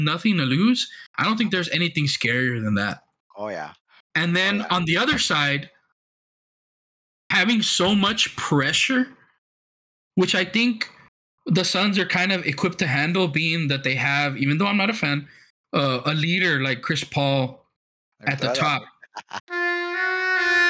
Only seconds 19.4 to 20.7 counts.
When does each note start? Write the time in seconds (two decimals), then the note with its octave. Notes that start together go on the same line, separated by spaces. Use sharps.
19.51 F4
19.94 F#4
20.37 F4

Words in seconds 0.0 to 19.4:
nothing to lose. I don't think there's anything scarier than that. Oh yeah. And then Oh, yeah. on the other side, having so much pressure, which I think the Suns are kind of equipped to handle, being that they have, even though I'm not a fan, uh, a leader like Chris Paul at the top.